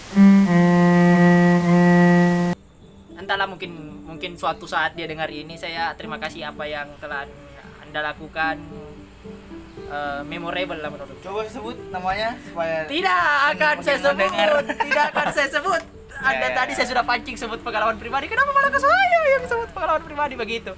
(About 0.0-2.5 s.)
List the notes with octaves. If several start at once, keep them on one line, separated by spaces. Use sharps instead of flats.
G3
F3
F3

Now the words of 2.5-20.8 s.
entahlah mungkin mungkin suatu saat dia dengar ini saya terima kasih apa yang telah anda lakukan Eh, memorable lah menurut. Coba sebut namanya supaya tidak akan saya sebut tidak akan saya sebut anda ya, tadi ya. saya sudah pancing sebut pengalaman pribadi kenapa malah ke saya yang sebut pengalaman pribadi begitu